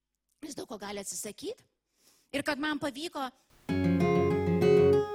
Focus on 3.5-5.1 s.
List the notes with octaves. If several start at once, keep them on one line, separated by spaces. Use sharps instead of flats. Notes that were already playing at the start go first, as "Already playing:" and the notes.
F#2 C#4
F3
C#3 F4
F#2
F#2 G#4
F3
C#3 F#4
F#2
G#4